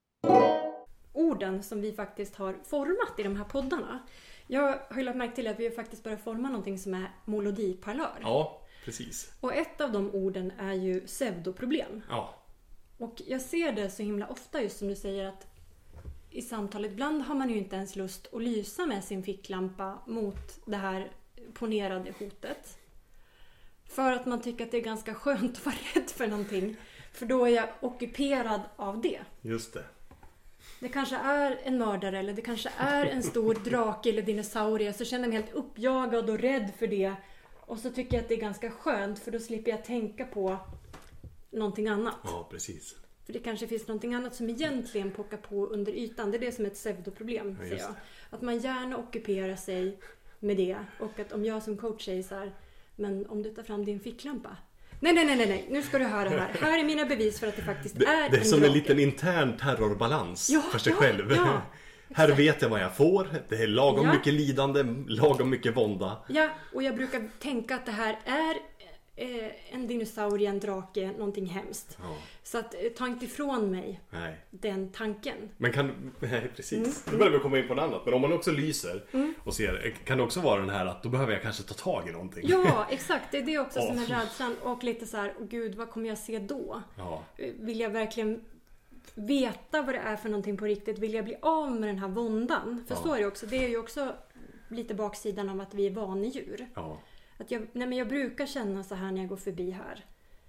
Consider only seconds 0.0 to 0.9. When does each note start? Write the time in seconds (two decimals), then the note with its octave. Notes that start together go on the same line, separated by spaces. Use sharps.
0.24 E4
0.29 F#4
0.34 B4
0.39 D#4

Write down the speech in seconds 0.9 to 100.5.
orden som vi faktiskt har format i de här poddarna. Jag har ju lagt märke till att vi har faktiskt börjat forma någonting som är molodiparlör. Ja, precis. Och ett av de orden är ju pseudoproblem. Ja, Och jag ser det så himla ofta just som du säger att i samtalet, ibland har man ju inte ens lust att lysa med sin ficklampa mot det här ponerade hotet. För att man tycker att det är ganska skönt att vara rädd för någonting. För då är jag ockuperad av det. just det. Det kanske är en mördare eller det kanske är en stor drake eller dinosaurie. Så känner jag mig helt uppjagad och rädd för det. Och så tycker jag att det är ganska skönt för då slipper jag tänka på någonting annat. Ja, precis. För det kanske finns någonting annat som egentligen pockar på under ytan. Det är det som är ett pseudoproblem, Ja, säger just jag. Att man gärna ockuperar sig med det. Och att om jag som coach säger så här, men om du tar fram din ficklampa. Nej, nej, nej, nej, nu ska du höra här. Här är mina bevis för att det faktiskt Det, är det är en som en drake. liten intern terrorbalans Ja, för sig ja, själv. Ja. Här vet jag vad jag får. Det är lagom mycket lidande, lagom mycket vånda. Ja, och jag brukar tänka att det här är eh, en dinosaurie, en drake, någonting hemskt. Ja, Så att eh, ta inte ifrån mig nej. den tanken. Men kan, nej precis. Mm. Nu börjar vi komma in på något annat. Men om man också lyser och ser, kan det också vara den här att då behöver jag kanske ta tag i någonting. Ja, exakt. Det är det också som är rädslan. Och lite så här, gud, vad kommer jag se då? Ja, Eh, Vill jag verkligen veta vad det är för någonting på riktigt? Vill jag bli av med den här våndan? För Ja. så är det också. Det är ju också lite baksidan av att vi är vanedjur. ja. Att jag, nej men jag brukar känna så här när jag går förbi här.